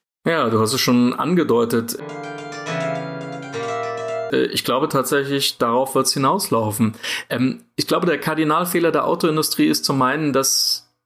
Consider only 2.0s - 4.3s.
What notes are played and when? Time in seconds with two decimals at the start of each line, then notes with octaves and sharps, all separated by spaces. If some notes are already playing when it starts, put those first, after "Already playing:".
Already playing: E2 D3 G3 A#3
2.09 F5
2.23 G5
2.38 F5
2.52 D5
2.66 E2 C#3 E3 G3 E5
2.80 F5
2.95 F5
3.21 F5
3.32 F5
3.42 G5
3.53 A#2 G3 A#3 F5
3.63 F5
3.68 E5
3.83 D5
3.97 E5
4.08 F5